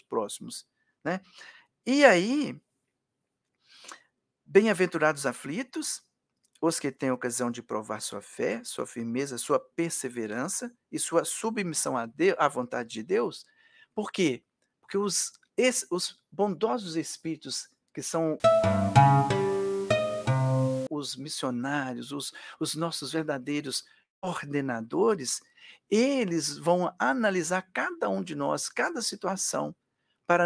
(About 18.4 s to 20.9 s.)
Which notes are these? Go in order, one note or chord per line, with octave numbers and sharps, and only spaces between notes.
E5
G2
C#3
G3
D#5
C3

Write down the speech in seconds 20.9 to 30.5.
os missionários, os, os nossos verdadeiros ordenadores, eles vão analisar cada um de nós, cada situação, para